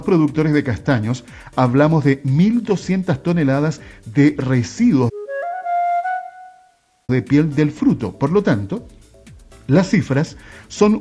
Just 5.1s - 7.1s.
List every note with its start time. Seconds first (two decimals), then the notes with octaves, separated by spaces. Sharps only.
5.11 G#4
5.27 C#5
5.43 F5
5.53 F#5
5.63 F5
6.03 F#5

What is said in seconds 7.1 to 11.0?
de piel del fruto. Por lo tanto, las cifras son